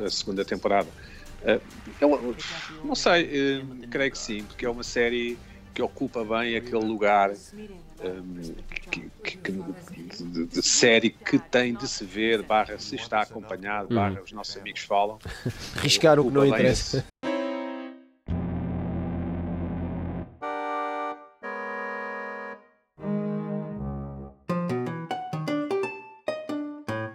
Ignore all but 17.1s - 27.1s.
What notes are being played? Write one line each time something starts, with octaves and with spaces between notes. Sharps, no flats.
C4 D#4 E4 C#5
E1 F2 B2 G3
D4 G4 A#4 F#5
G#3 B3 A#4 C#5 D#5
D#3 G#3
C#2
F3
B2
E3
F#5
D#3
D4
G4
A5
D#5
D4
A2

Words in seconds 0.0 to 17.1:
a, a, segunda temporada. Eu, não sei, creio que sim, porque é uma série que ocupa bem aquele lugar um, que, que, de, de, série que tem de se ver, barra se está acompanhado, hum. barra os nossos amigos falam. Riscar o que não interessa.